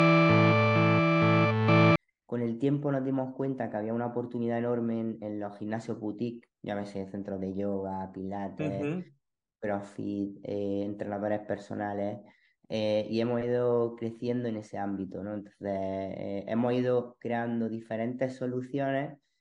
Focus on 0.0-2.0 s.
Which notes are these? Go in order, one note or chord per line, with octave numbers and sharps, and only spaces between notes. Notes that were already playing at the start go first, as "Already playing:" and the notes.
Already playing: E3 D5
A2
E3
A2
E3 D5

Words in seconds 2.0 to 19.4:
Con el tiempo nos dimos cuenta que había una oportunidad enorme en, en los gimnasios boutique, llámese centros de yoga, pilates, Ujú. CrossFit, eh, entrenadores personales, eh, y hemos ido creciendo en ese ámbito, ¿no? Entonces, hemos ido creando diferentes soluciones